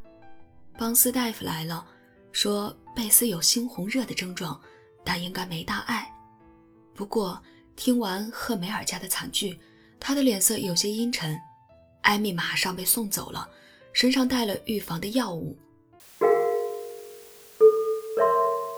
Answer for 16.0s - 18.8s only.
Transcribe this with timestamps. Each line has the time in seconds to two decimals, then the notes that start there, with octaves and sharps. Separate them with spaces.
16.21 F#4 G#4 A#4 F5 G5
17.61 A4
18.17 A#4 C#5 E5 C6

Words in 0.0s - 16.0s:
邦斯大夫来了，说贝斯有猩红热的症状。但应该没大碍。不过听完赫梅尔家的惨剧，他的脸色有些阴沉。艾米马上被送走了，身上带了预防的药物。